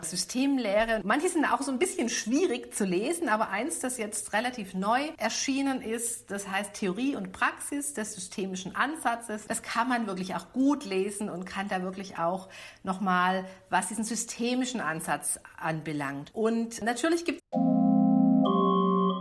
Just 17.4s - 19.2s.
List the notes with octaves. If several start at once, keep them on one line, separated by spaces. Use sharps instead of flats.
F3 G#3 A#3 C4
F#3 G4 C6 C#6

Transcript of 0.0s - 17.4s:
Systemlehre. Manche sind auch so ein bisschen schwierig zu lesen, aber eins, das jetzt relativ neu erschienen ist, das heißt Theorie und Praxis des systemischen Ansatzes. Das kann man wirklich auch gut lesen und kann da wirklich auch nochmal, was diesen systemischen Ansatz anbelangt. Und natürlich gibt